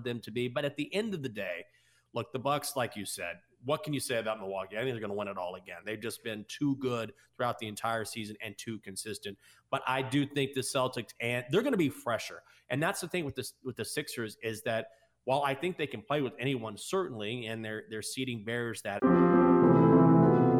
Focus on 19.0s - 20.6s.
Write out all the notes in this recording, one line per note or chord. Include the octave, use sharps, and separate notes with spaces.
F3 C4 G4
F3 C4 G4
C3 E3 A3 C4 E4
C3 E3 A3 C4 E4
B2 B3 F4 A4